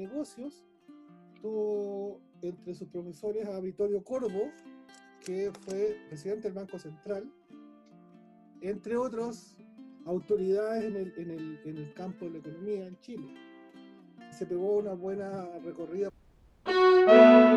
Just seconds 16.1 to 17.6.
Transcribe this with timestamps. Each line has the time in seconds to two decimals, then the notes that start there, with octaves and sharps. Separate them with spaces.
16.68 F#4
17.08 A3 B3 E5